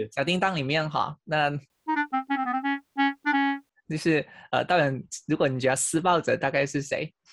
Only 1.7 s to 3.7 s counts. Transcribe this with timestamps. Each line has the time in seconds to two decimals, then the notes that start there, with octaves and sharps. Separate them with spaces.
1.88 D#4
1.96 D4
2.13 C4
2.30 C#4
2.37 C4
2.45 B3
2.53 C4
2.64 C#4
2.98 C#4
3.26 D4
3.33 C#4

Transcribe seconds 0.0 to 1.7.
小叮当里面哈，那